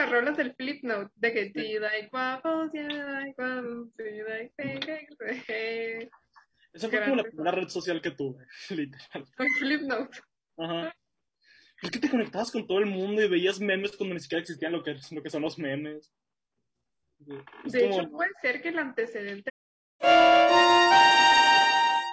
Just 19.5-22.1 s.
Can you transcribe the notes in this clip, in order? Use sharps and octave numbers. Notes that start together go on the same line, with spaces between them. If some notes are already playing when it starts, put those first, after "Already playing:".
E4 C#5 D5 F5
F4 A#5
G5